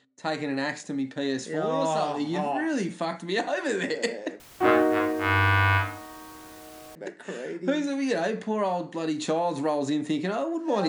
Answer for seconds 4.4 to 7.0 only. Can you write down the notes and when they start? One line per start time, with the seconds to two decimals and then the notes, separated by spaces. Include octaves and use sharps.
4.60 A#2 A#3 D#4 F#4
4.89 G#2
5.18 G2